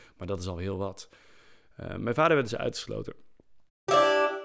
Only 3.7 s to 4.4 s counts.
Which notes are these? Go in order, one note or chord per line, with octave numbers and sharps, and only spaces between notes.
D4 E4 G4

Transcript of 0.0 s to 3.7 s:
Maar dat is al heel wat. Uh, mijn vader werd dus uitgesloten.